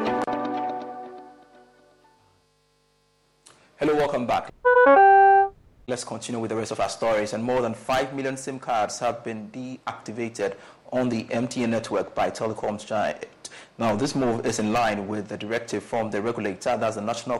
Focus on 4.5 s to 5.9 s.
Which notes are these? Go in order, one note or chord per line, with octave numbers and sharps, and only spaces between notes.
B4
B4
C#4
G4